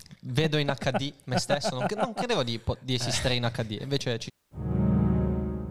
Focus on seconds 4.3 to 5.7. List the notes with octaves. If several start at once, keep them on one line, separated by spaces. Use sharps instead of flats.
A1 D2 C3 D#3 F#3 G#3